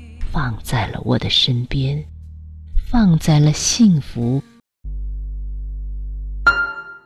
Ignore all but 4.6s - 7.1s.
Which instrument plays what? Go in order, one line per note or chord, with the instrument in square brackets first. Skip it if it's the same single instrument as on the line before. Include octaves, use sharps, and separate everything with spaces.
[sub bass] G1
[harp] F6